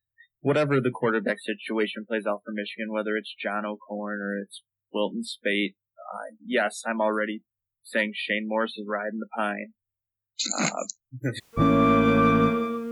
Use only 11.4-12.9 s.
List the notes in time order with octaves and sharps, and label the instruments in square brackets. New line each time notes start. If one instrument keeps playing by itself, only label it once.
[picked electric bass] A1 E3 C#4 [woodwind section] A2 A3 D6 [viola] A#3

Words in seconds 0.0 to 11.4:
whatever the quarterback situation plays out for Michigan, whether it's John O'Korn or it's Wilton Speight, uh, yes, I'm already saying Shane Morris is riding the pine. Uh,